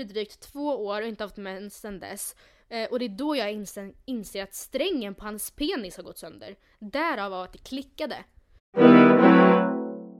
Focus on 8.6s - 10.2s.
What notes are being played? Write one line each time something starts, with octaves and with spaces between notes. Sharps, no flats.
D#3 G3 B3 E4 B4
F#3 A3 C4 E4 B4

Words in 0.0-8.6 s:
i drygt två år och inte haft mens sedan dess. Eh, och det är då jag inser, inser att strängen på hans penis har gått sönder. Därav av att det klickade.